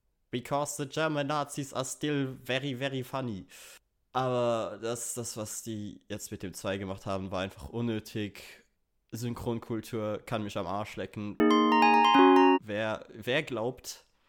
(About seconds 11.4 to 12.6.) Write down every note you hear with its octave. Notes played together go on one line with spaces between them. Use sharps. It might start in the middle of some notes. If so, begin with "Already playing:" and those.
Already playing: A#3 D#4 G#4
C6
A#5
G#5
A#5
C6
C#4 F#4 G#5
A#5